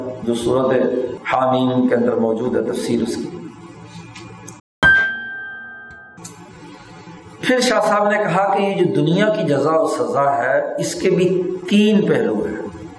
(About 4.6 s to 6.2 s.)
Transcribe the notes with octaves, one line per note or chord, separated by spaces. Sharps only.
G6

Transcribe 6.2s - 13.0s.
پھر شاہ صاحب نے کہا کہ یہ جو دنیا کی جزا و سزا ہے، اس کے بھی تین پہلو ہیں۔